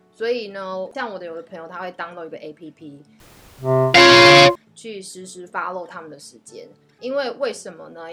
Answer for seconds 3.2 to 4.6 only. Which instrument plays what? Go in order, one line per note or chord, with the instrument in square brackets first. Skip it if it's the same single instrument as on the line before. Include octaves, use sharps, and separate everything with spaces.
[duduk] C3
[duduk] F4 [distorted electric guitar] C#5 F5